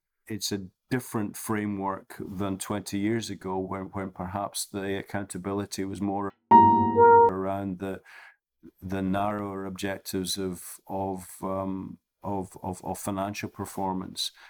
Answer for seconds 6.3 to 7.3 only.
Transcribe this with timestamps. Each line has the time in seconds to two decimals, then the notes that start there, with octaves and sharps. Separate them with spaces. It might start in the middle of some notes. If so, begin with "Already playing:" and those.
6.51 A#5
6.97 A#4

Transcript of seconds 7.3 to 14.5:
around the the narrower objectives of of um, of, of, of financial performance